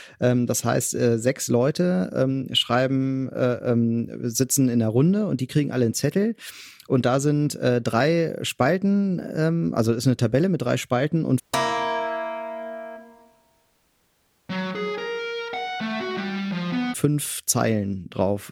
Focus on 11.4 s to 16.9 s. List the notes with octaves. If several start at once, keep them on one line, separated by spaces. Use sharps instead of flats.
A#3 E4
F#3
G#4
A#4
F#5
A3
F#4
G3
F3
B3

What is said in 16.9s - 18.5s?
fünf Zeilen drauf.